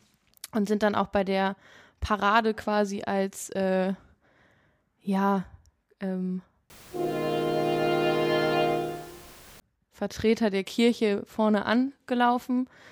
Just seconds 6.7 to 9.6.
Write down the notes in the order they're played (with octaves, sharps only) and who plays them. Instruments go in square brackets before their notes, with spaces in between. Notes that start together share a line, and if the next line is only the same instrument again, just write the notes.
[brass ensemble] B2 D#3 G#3 C4 F4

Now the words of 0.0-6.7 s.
und sind dann auch bei der Parade quasi als äh, ja ähm,